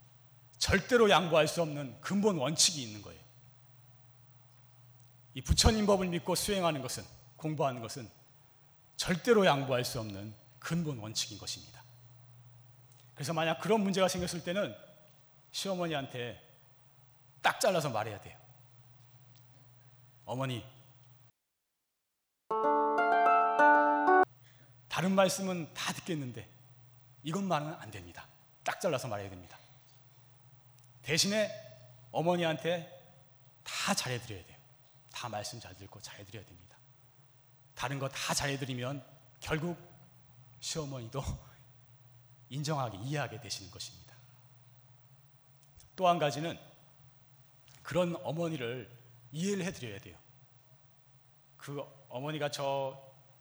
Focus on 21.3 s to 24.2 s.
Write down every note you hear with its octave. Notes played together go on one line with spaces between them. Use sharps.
A3
D4
F5
G5
E6
D4
G5
F#4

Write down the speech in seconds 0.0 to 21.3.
절대로 양보할 수 없는 근본 원칙이 있는 거예요. 이 부처님 법을 믿고 수행하는 것은, 공부하는 것은 절대로 양보할 수 없는 근본 원칙인 것입니다. 그래서 만약 그런 문제가 생겼을 때는 시어머니한테 딱 잘라서 말해야 돼요. 어머니,